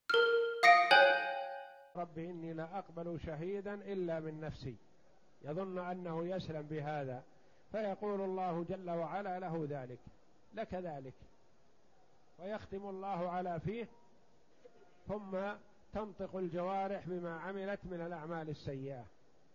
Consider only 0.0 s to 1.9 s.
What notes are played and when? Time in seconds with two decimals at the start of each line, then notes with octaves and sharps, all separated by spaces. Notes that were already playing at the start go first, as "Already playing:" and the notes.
0.10 A#4 F6
0.63 F5 D#6 A#6 C#7 D7
0.91 C#5 G5 G#5 F#6 G6 F#7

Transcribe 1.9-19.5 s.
رب إني لا أقبل شهيدا إلا من نفسي. يظن أنه يسلم بهذا. فيقول الله جل وعلا له ذلك. لك ذلك. ويختم الله على فيه ثم تنطق الجوارح بما عملت من الأعمال السيئة.